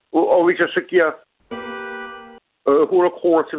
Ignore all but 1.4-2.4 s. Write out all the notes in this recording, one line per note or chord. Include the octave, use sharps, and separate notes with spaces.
A#3 G4 B4 F#6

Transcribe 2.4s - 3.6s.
øh, 100 kroner til